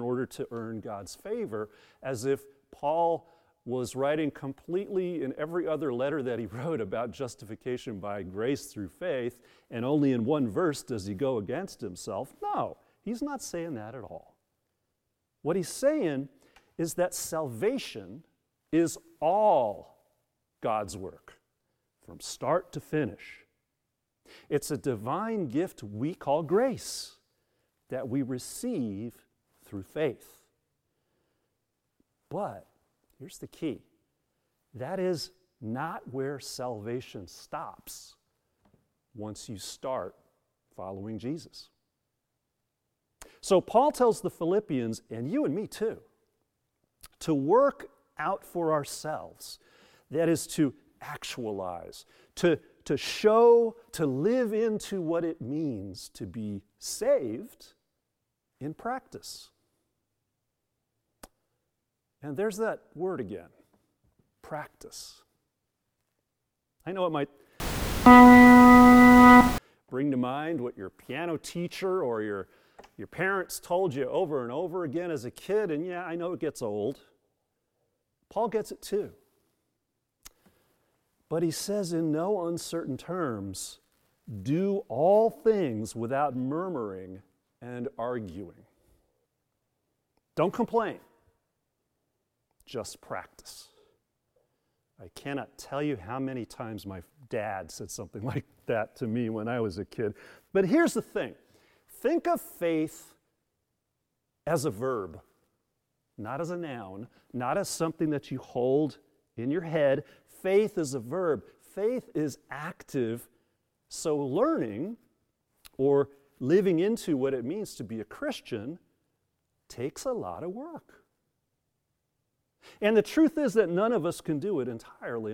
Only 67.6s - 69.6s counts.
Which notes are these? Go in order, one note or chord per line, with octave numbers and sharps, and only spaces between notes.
B3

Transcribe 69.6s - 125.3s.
bring to mind what your piano teacher or your your parents told you over and over again as a kid, and yeah, I know it gets old. Paul gets it too. But he says in no uncertain terms do all things without murmuring and arguing. Don't complain, just practice. I cannot tell you how many times my dad said something like that to me when I was a kid. But here's the thing Think of faith as a verb, not as a noun, not as something that you hold in your head. Faith is a verb. Faith is active. So learning or living into what it means to be a Christian takes a lot of work. And the truth is that none of us can do it entirely